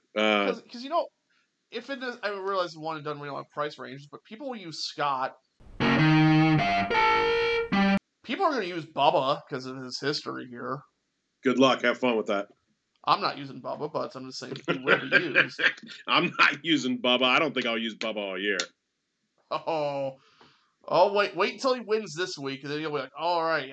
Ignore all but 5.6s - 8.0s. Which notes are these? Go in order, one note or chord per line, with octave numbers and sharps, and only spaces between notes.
C#3 A#3
D#3
G2 F5
A#4 A5
G3